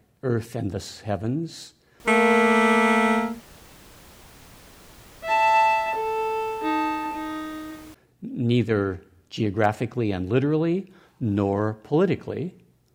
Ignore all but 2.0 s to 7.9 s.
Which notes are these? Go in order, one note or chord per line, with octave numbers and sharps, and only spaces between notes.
A3 A#3
E5 A5
A4
D#4 A5
D#4